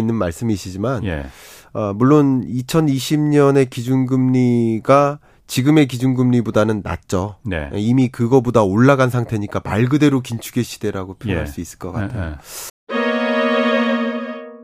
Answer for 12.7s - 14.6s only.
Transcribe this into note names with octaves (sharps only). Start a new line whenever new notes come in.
A#3 B3 C#5 D#5